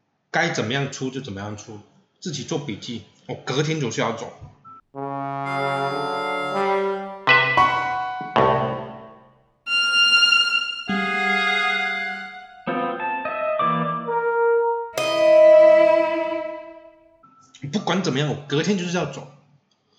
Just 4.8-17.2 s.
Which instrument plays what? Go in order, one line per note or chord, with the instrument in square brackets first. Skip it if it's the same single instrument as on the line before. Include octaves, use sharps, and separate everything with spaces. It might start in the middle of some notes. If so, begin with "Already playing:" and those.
[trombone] C#3
[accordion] F#3 F5
[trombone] D3
G3
[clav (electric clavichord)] C3 B4 E5
[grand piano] F#5 B5 C#6
[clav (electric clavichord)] C2 A2
[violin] F6
[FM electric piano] G3 [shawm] G#4 [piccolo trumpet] F5 [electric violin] F#5
[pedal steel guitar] B3 C4 F4
A5
D#5 E5
E3 A#3 D5 D6
[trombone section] A#4
[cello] E4 [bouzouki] D#5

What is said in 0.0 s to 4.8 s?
该怎么样出就怎么样出，自己做笔记，我隔天就是要走，